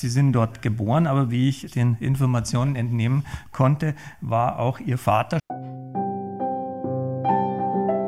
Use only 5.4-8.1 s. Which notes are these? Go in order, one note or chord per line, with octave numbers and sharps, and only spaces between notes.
C3 F#5
G3 G5
C4 G5
C3
G5
G3 A5
G5
G3
E5